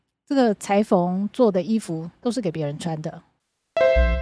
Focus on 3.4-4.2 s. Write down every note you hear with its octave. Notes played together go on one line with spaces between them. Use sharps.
C5 E5
A#1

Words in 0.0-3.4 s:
这个裁缝做的衣服都是给别人穿的。